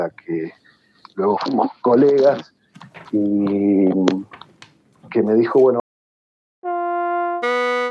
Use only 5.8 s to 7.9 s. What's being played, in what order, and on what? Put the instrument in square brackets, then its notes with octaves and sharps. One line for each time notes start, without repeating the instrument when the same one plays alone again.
[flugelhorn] F4
[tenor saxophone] B3